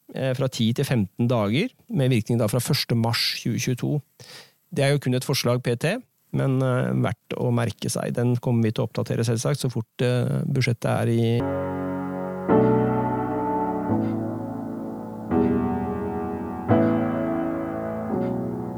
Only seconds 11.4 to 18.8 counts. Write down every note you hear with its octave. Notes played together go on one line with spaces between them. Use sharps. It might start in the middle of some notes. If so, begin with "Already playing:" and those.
Already playing: F#2 C#3 F#3 C#4
B1 B2 A3 D4 A4
A1 A2 E3 B3
F#1 E2 B2 G3
A1 A2 E3 B3 E4
C#2 B2 F#3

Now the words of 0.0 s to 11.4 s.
Fra 10 til 15 dager, med virkning da fra 1. mars 2022. Det er jo kun et forslag PT, men verdt å merke seg. Den kommer vi til å oppdatere selvsagt så fort budsjettet er i,